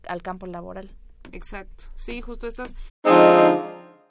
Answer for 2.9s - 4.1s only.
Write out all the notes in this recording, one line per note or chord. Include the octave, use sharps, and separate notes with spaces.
D3 F3 G#3 C4 D#4